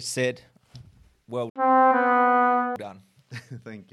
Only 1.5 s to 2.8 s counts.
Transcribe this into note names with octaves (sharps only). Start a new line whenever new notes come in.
C4
B3